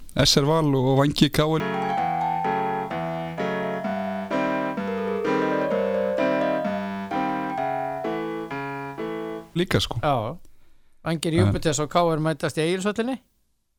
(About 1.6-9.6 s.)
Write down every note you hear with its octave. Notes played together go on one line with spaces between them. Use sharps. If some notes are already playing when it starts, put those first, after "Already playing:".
Already playing: C#3 F#3 A3
G5
G#5
F5 G5
E2 F#5 G#5
G5 A5
C#3 F#3 A3 G5 A5
E2 E5 F#5
C#3 F#3 A3 D#5 F5
E5
F5
G2 E5 F#5
D#3 G3 C4 D5 E5
G2 B4
A#4
A4
G#4 A#4
D#3 G3 C4 A4 B4
D#5
D5
C#5
G2 A#4 C5
C5 D5
D#3 G3 C4 D5 E5
D#5 F5
G2
D#3 G3 C4 F5 G5
G5
C#3 E5 F#5
E3 A3
C#3
E3 A3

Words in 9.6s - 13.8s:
líka sko. Vangir Júpiters og K.R. mætast í Egilsvöllinni